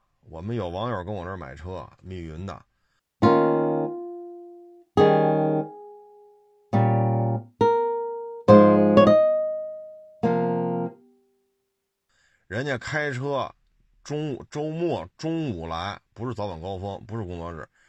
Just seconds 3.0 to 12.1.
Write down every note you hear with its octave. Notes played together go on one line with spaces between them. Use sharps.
D#3 A#3 C#4 F4
D#3 G3 C#4 G#4
A#2 G3 C#4
A#4
G#2 F3 G#3 C5
C#5
D#5
C3 F3 A#3